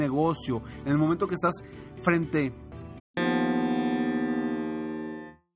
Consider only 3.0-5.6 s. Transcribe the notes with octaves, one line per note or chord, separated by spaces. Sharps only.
D#2 F3 B3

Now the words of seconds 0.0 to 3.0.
negocio, en el momento que estás frente